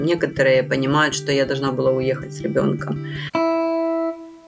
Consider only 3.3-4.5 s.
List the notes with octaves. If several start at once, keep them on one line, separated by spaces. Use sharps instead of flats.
E4